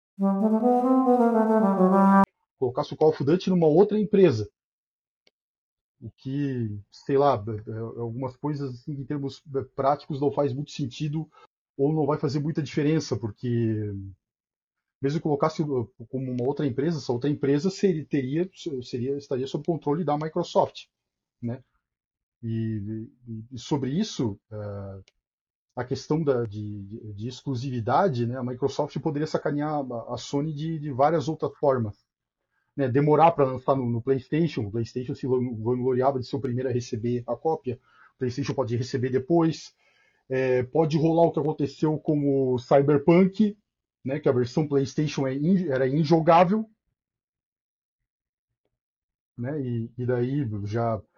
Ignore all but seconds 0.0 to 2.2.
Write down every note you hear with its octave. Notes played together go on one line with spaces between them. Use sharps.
G3
A3
A3
B3
C4
B3
A#3
A3
A3
G3
F#3
G3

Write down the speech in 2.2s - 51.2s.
colocasse o Call of Duty numa outra empresa. O que, sei lá, é, é, algumas coisas assim, em termos é, práticos não faz muito sentido ou não vai fazer muita diferença, porque mesmo que colocasse como uma outra empresa, essa outra empresa seria, teria, seria, estaria sob controle da Microsoft, né? E, e sobre isso, uh, a questão da, de, de, de, exclusividade, né? A Microsoft poderia sacanear a, a Sony de, de, várias outras formas. Né? Demorar para lançar no, no, PlayStation, o PlayStation se vangloriava de ser o primeiro a receber a cópia, o PlayStation pode receber depois. É, pode rolar o que aconteceu com o Cyberpunk, né, que a versão PlayStation é in, era injogável, né, e, e, daí já